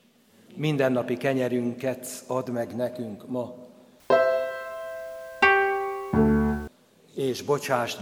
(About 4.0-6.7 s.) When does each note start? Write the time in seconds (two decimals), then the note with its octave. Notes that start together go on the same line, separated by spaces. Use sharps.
4.10 C5 E5
5.42 G4 C#6 C#7
6.13 D2 A3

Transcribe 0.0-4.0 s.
Mindennapi kenyerünket add meg nekünk ma,